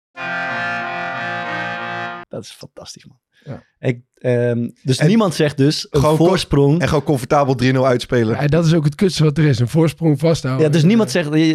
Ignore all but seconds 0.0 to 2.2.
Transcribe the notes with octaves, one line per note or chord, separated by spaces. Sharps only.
C3 F3 F4
A#2 F3 F4
C3 F3
A#2 F3
A#2 F3 D#4
A#2 F3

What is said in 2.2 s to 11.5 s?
Dat is fantastisch, man. Ja. Ik, ehm, dus En- niemand zegt dus een voorsprong. En gewoon comfortabel 3-0 uitspelen. Ja, dat is ook het kutste wat er is. Een voorsprong vasthouden. Ja, dus niemand zegt,